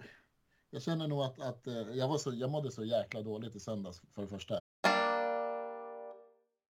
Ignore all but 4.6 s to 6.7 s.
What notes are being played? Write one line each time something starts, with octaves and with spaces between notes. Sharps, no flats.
G3 A#3 D4